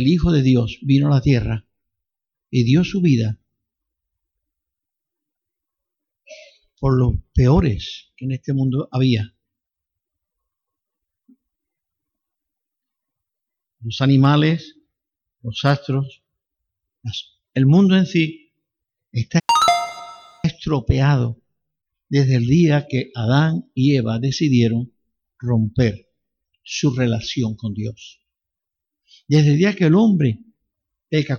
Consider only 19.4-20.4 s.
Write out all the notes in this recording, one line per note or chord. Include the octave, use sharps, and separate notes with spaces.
A#5
D#6
E6
F5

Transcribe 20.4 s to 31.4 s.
estropeado desde el día que Adán y Eva decidieron romper su relación con Dios. Desde el día que el hombre peca